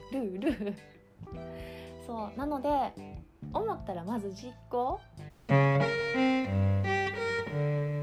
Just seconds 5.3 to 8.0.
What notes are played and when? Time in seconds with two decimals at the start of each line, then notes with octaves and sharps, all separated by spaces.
5.49 C#3
5.83 A#4
6.15 C4
6.49 G2
6.87 G4
7.17 A#4
7.51 D3